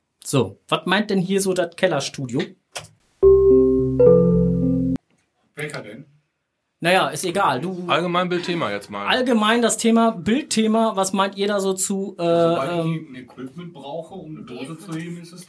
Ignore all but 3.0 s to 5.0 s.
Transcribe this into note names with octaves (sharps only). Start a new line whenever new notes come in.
C2 G4
C4
C3
B4
F3 A4
C2
C4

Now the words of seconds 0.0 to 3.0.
So, was meint denn hier so das Kellerstudio?